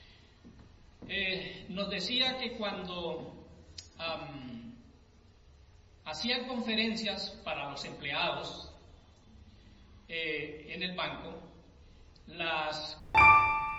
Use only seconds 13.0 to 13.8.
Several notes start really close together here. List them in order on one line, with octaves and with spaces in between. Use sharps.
A5 D7 D6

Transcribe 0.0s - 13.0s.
eh, nos decía que cuando hacían conferencias para los empleados eh, en el banco, las